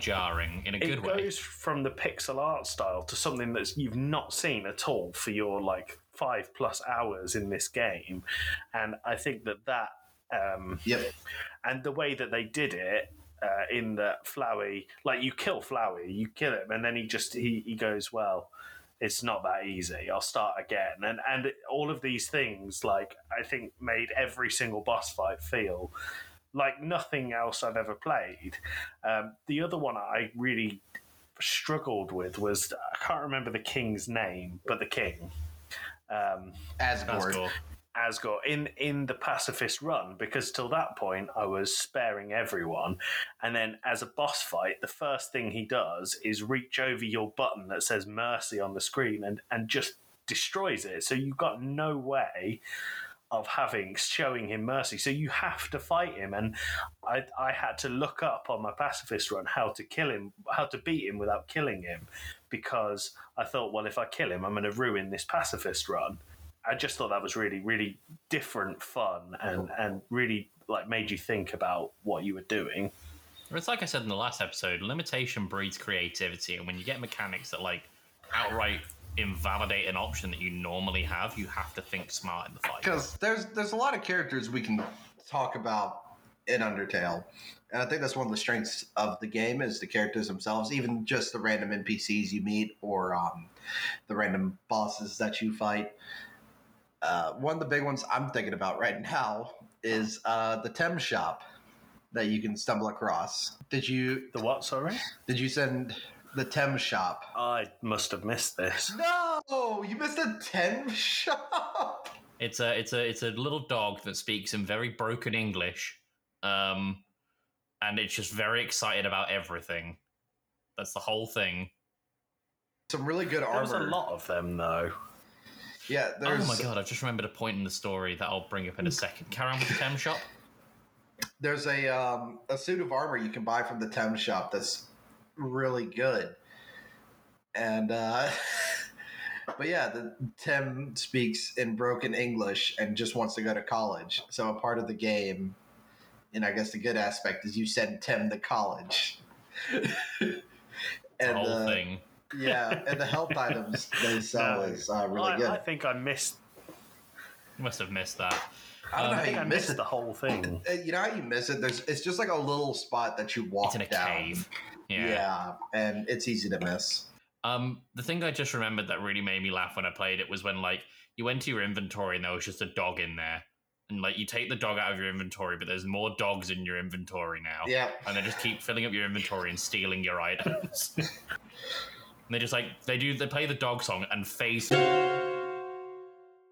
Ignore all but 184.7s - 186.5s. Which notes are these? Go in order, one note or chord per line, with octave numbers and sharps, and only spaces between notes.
F#4 C5 C#5 F5